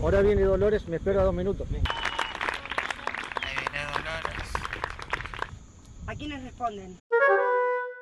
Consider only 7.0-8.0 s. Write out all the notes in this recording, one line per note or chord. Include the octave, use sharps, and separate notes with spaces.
A#4
C#5
G4
B4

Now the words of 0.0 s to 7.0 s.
Ahora viene Dolores, me espera dos minutos. ¿A quiénes responden?